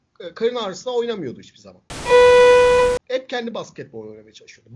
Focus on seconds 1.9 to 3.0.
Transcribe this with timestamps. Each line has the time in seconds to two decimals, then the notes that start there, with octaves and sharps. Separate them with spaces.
2.07 B4